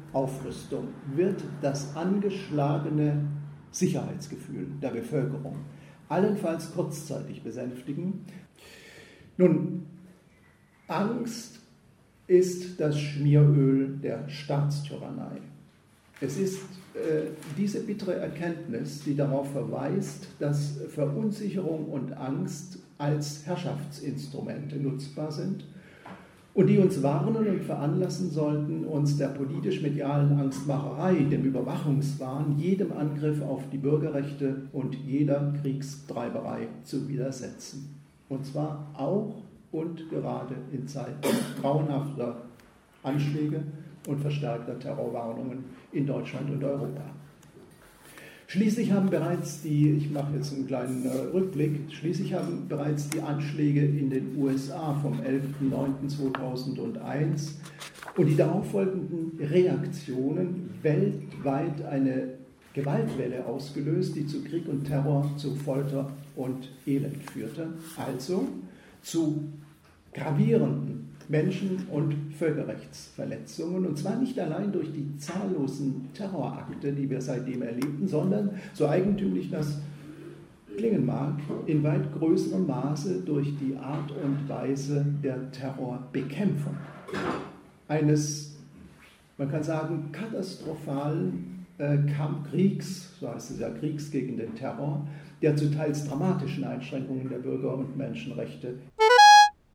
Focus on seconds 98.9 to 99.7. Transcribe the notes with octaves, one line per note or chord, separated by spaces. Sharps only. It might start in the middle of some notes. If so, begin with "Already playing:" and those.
A4
B4
G#5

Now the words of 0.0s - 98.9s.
Aufrüstung wird das angeschlagene Sicherheitsgefühl der Bevölkerung allenfalls kurzzeitig besänftigen. Nun, Angst ist das Schmieröl der Staatstyrannei. Es ist diese bittere Erkenntnis, die darauf verweist, dass Verunsicherung und Angst als Herrschaftsinstrumente nutzbar sind und die uns warnen und veranlassen sollten, uns der politisch-medialen Angstmacherei, dem Überwachungswahn, jedem Angriff auf die Bürgerrechte und jeder Kriegstreiberei zu widersetzen. Und zwar auch und gerade in Zeiten grauenhafter Anschläge und verstärkter Terrorwarnungen in Deutschland und Europa. Schließlich haben bereits die, ich mache jetzt einen kleinen äh, Rückblick, schließlich haben bereits die Anschläge in den USA vom 11.09.2001 und die darauffolgenden Reaktionen weltweit eine Gewaltwelle ausgelöst, die zu Krieg und Terror, zu Folter und Elend führte, also zu gravierenden Menschen- und Völkerrechtsverletzungen. Und zwar nicht allein durch die zahllosen Terrorakte, die wir seitdem erlebten, sondern, so eigentümlich das klingen mag, in weit größerem Maße durch die Art und Weise der Terrorbekämpfung. Eines, man kann sagen, katastrophalen äh, Kampfkriegs, so heißt es ja, Kriegs gegen den Terror, der zu teils dramatischen Einschränkungen der Bürger- und Menschenrechte